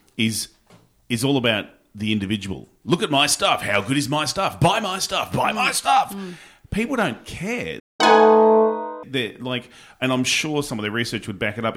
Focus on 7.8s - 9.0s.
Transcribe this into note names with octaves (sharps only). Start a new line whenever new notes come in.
A3 D#4 B4 F#5 G#5 C6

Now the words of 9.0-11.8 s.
They're like, and I'm sure some of their research would back it up.